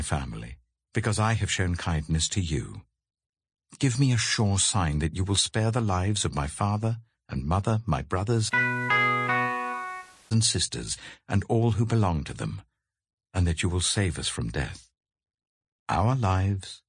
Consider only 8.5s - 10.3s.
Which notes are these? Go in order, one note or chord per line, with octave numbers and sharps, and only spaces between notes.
B2 B4
B2 G#4
B3 F#4